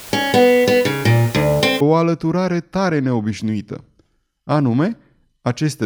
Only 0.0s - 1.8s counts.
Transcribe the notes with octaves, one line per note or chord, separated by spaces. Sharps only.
C#4
B3
B3
C#3
A#2
D2
C4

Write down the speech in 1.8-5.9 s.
o alăturare tare neobișnuită. Anume, aceste